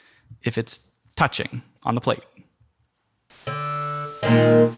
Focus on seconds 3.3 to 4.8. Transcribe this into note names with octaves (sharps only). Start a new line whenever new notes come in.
D3
A#2 D#3 G#3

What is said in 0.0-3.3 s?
if it's touching on the plate.